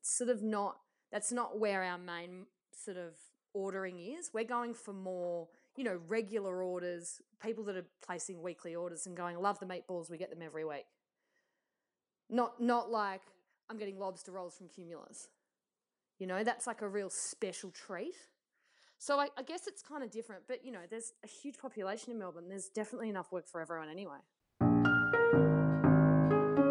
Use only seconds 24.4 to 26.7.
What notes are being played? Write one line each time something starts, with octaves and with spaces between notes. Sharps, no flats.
A#1
F6
A#4
G#1
G#1
G#4
C#4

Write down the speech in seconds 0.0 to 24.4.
It's sort of not, that's not where our main sort of ordering is. We're going for more, you know, regular orders, people that are placing weekly orders and going, I love the meatballs, we get them every week. Not, not like I'm getting lobster rolls from Cumulus. You know, that's like a real special treat. So I, I guess it's kind of different, but you know, there's a huge population in Melbourne. There's definitely enough work for everyone anyway.